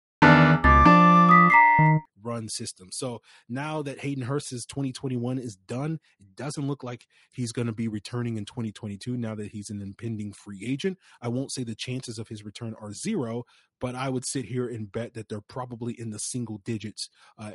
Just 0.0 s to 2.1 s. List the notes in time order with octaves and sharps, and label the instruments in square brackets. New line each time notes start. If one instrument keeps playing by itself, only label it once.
[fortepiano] E2 B3 D4 [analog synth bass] D#3 [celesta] A5 F6 F#6
[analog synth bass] C#2 [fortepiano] B2 [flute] D6 [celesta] A6
[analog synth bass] F3 [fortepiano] D4
[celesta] D#6 B6
A#5 B6 C7
[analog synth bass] D#3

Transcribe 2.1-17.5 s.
run system. So now that Hayden Hurst's 2021 is done, it doesn't look like he's going to be returning in 2022 now that he's an impending free agent. I won't say the chances of his return are zero, but I would sit here and bet that they're probably in the single digits uh,